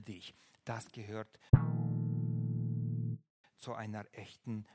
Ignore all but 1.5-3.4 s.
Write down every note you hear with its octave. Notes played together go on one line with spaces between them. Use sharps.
A#2 D#3 F3 A3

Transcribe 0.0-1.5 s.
dich. Das gehört